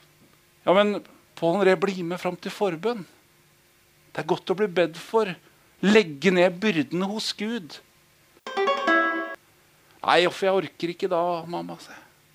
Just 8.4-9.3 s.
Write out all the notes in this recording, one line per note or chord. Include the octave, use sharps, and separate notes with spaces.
C5
G4
C#5
C5
E4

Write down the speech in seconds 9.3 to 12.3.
Nei, for jeg orker ikke da, mamma.